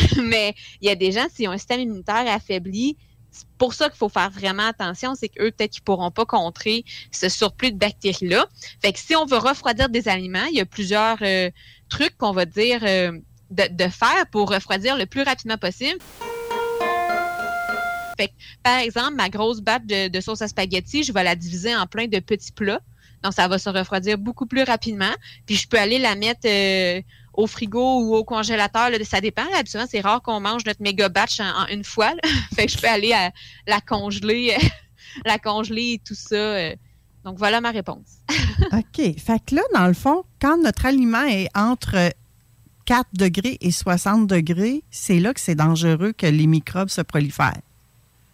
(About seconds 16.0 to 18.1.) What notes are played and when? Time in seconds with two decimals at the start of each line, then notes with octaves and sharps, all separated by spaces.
16.21 A#4
16.51 A#4
16.80 F4
17.09 F5
17.39 F5
17.69 F5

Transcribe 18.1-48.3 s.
Fait que, par exemple, ma grosse batte de, de sauce à spaghetti, je vais la diviser en plein de petits plats. Donc, ça va se refroidir beaucoup plus rapidement. Puis, je peux aller la mettre euh, au frigo ou au congélateur. Là, ça dépend. Là, habituellement, c'est rare qu'on mange notre méga batch en, une fois. fait que je peux aller à, la congeler, la congeler et tout ça. euh. Donc, voilà ma réponse. OK. Fait que là, dans le fond, quand notre aliment est entre 4 degrés et 60 degrés, c'est là que c'est dangereux que les microbes se prolifèrent.